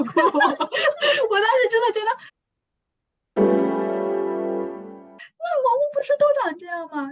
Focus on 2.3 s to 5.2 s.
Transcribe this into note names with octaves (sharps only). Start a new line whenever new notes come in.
F3 G3 A3 B3 C#4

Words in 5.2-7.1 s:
那蘑菇不是都长这样吗？